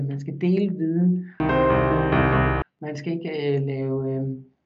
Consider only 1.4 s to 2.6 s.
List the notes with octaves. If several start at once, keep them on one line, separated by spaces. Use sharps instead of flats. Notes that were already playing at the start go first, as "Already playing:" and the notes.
Already playing: C2 D#3
C3 C5
C2
D#3
C2
C2